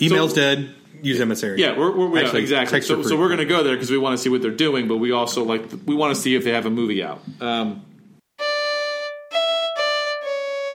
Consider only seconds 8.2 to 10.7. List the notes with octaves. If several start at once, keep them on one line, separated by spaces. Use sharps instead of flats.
D5
E5
D5
C#5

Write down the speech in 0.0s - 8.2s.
Email's so- dead. Use emissary. Yeah, we're, we're, yeah, exactly. So, so we're going to go there because we want to see what they're doing, but we also like we want to see if they have a movie out. Um,